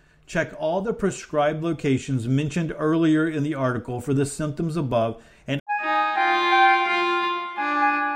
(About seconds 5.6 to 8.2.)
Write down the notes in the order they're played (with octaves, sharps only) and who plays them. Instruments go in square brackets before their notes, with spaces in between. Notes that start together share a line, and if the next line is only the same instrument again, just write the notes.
[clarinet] G#5
[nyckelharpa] D#4
[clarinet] G#5
[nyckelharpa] F4 [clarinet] G5
[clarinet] G5
[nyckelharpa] F4
[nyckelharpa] D4 [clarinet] G#5
[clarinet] G#5